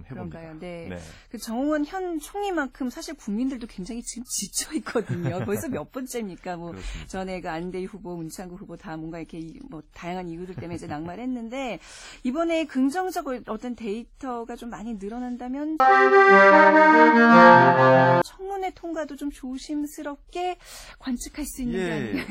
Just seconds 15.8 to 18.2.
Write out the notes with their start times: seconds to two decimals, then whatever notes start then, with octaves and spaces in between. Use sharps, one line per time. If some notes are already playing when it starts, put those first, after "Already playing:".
Already playing: C4
15.89 G4
16.10 G4
16.30 G3
16.51 D#4
16.72 D#4
16.92 A#3
17.12 A#3
17.32 F3
17.53 C3
17.73 C3
17.93 F3